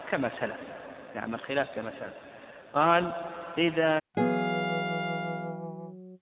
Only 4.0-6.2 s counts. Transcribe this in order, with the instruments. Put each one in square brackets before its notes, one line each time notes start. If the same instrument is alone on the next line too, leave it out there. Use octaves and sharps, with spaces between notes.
[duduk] E3 [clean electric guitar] F#3 [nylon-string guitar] B3 G#4 [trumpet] F5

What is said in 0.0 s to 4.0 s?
كما سلف. نعم الخلاف كما سلف. قال إذا